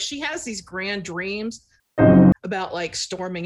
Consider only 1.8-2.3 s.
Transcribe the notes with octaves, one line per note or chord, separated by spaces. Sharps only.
F#1 F#2 F3 C4 D#4 C5 D#5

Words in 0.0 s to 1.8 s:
she has these grand dreams